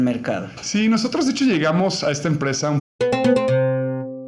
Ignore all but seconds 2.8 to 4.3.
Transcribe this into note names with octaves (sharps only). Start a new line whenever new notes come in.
B3
C4
B3
C4
C3